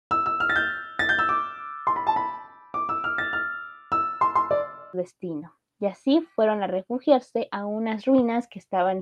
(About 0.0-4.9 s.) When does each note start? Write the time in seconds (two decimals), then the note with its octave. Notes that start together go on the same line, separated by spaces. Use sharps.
0.11 E6
0.26 E6
0.40 F6
0.49 A6
0.56 G6
0.99 A6
1.09 G6
1.19 E6
1.29 D6
1.87 C6
1.96 B5
2.07 A5
2.16 B5
2.74 D6
2.89 E6
3.04 F6
3.18 A6
3.33 F6
3.92 E6
4.21 C6
4.35 C6
4.51 D5